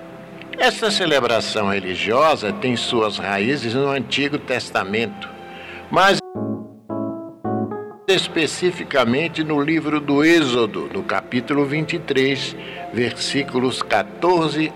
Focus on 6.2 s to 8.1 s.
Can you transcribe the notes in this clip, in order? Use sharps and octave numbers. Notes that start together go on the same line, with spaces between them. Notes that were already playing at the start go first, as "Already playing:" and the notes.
Already playing: F#4
A2 G#3 C#4
A2 G#3 C#4 E4
A2 G#3 C#4 F#4
G#4